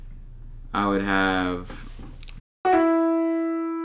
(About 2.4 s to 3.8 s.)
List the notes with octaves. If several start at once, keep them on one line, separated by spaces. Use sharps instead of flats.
F#4
E4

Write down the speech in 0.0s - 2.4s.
I would have.